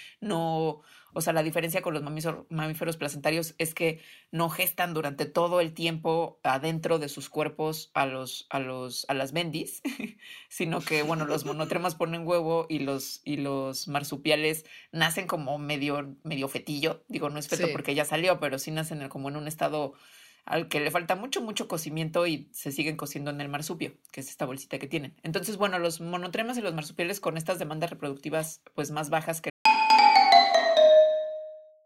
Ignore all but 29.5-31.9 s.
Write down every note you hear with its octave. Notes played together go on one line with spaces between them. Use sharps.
A5
A5
G#5
G5
F5
E5
D#5